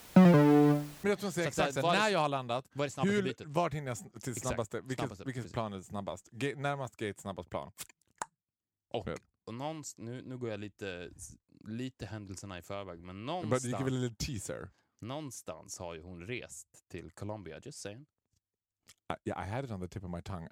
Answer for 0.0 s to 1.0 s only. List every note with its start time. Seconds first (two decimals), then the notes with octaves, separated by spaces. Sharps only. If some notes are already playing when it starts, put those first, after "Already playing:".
0.16 F#3
0.25 F3
0.34 D3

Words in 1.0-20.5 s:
Nej, men jag säga exakt så så här, här, vad är när jag har landat, Vad är hur, vart hinner jag till Exakt. snabbaste, vilket, Snabbaste, vilket plan är snabbast? Ga- närmast gate, snabbast plan. Och. Och någonst, nu, nu går jag lite, lite händelserna i förväg, men någonstans, Det gick väl en teaser. någonstans har ju hon rest till Colombia, just saying. I, yeah, I had it on the tip of my tongue.